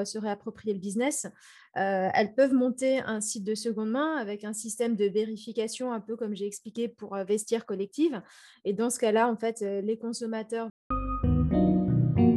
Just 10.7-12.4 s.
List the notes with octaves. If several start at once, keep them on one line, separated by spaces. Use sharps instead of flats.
G1 C4 D#6
D2 G2 D#3 B3
F#3 B3 D4 D#4 F4
B2 D#3
G2 F3 A#3 F#4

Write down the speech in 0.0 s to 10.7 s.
se réapproprier le business. Euh, elles peuvent monter un site de seconde main avec un système de vérification, un peu comme j'ai expliqué pour vestiaire collective. Et dans ce cas-là, en fait, les consommateurs